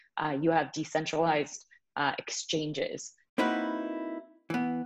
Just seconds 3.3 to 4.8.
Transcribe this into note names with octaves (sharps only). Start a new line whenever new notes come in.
A#3 C4 D#4 E4 F#4 B4
E3 B3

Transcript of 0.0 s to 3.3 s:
Uh, you have decentralized uh, exchanges,